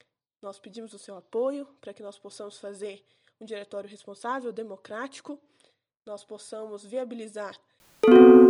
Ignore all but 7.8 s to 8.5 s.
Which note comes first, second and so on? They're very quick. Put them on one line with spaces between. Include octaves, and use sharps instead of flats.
A4 B3 F#4 C4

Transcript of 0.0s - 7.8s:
nós pedimos o seu apoio para que nós possamos fazer um diretório responsável, democrático, nós possamos viabilizar,